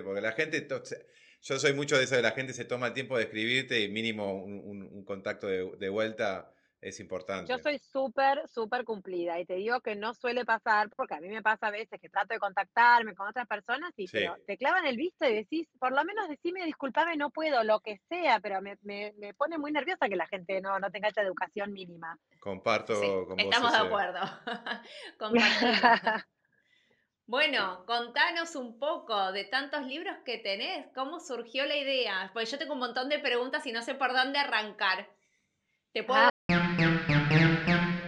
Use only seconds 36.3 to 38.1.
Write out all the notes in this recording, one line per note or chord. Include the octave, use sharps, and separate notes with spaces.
F3
E3
D3
D#3
E3
F3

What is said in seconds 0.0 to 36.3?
Porque la gente, yo soy mucho de eso de la gente se toma el tiempo de escribirte y mínimo un, contacto de, vuelta es importante. Yo soy súper, súper cumplida y te digo que no suele pasar, porque a mí me pasa a veces que trato de contactarme con otras personas y te clavan el visto y decís, por lo menos decime, disculpame, no puedo, lo que sea, pero me, pone muy nerviosa que la gente no, no tenga esa educación mínima. Comparto con vos. Estamos de acuerdo. Bueno, contanos un poco de tantos libros que tenés, cómo surgió la idea, porque yo tengo un montón de preguntas y no sé por dónde arrancar. ¿Te puedo ah.